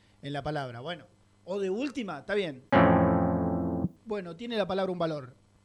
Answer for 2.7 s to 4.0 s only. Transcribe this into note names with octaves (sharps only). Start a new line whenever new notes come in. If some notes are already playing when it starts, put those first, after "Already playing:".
F2 A2 E3 C4 C#4